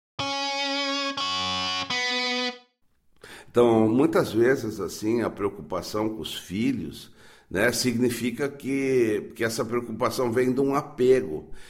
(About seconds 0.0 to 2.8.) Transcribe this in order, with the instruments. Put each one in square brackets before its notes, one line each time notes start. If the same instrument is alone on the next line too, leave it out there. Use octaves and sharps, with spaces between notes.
[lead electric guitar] C#4
C#4 F#4
B3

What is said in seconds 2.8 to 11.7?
Então, muitas vezes, assim, a preocupação com os filhos né, significa que, que essa preocupação vem de um apego